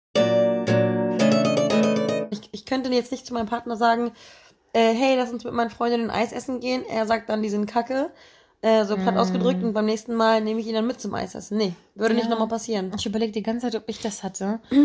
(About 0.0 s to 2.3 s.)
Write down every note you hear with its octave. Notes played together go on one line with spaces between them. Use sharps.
A#2 F#3 A#3 D4 D5
A#2 F#3 A#3 D4
C#3 E3 A3 D4 D#5
E5
D#5
D5
C#3 E3 A3 D4 D#5
D#5
D5
D#5